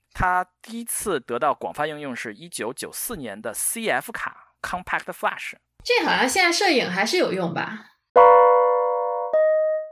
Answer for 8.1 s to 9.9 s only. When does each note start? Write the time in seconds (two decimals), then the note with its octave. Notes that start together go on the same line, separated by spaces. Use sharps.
8.16 B4 D5 F5 A#5 B5 C#6
9.33 D#5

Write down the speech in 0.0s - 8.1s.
它第一次得到广泛应用是一九九四年的 CF 卡。Compact Flash，这好像现在摄影还是有用吧？